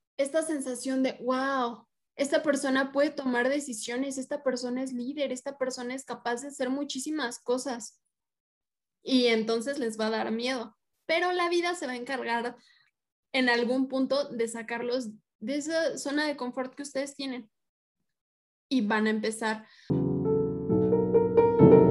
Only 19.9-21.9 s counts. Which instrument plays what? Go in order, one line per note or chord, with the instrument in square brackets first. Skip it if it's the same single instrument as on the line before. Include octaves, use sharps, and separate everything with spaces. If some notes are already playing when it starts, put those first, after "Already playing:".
Already playing: [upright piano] E2 C#3 F#3
A4
B1 B2 F#3 A4
A#4
A#4
A#4
F#1 F2 C3 D#3 F#3 A4
A#4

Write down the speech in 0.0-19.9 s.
esta sensación de, wow, esta persona puede tomar decisiones, esta persona es líder, esta persona es capaz de hacer muchísimas cosas. Y entonces les va a dar miedo. Pero la vida se va a encargar en algún punto de sacarlos de esa zona de confort que ustedes tienen. Y van a empezar